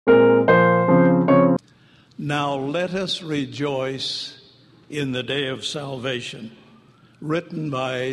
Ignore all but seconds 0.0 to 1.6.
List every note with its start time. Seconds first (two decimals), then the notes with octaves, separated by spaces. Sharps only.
0.07 A#2 G#3 C4 A#4
0.47 A#2 F3 A#3 C5
0.88 C#3 F3 C4
1.27 C#3 F3 C4 C#5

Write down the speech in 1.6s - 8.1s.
Now let us rejoice in the day of salvation, written by